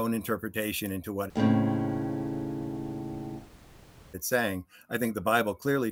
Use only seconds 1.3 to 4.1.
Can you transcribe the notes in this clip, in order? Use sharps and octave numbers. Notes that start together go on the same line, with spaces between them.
D#2 A2 C#3 C4